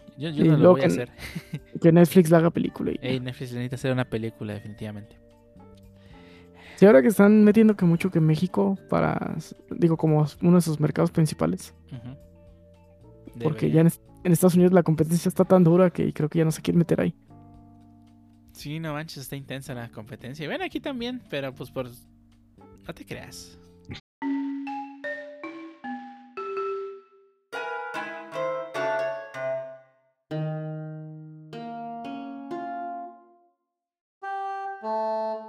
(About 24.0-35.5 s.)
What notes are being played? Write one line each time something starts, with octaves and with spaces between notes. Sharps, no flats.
C#4
G#5
D5
E4
B3
G4
G4
A#4 B4 F#5 G#5
G#3 E4 G#5
D#3 E4 C5
C#3 A3 D4 F#4 C#5 A5
C#5
C3
D#3
A#3
C#4
F4
G4
A3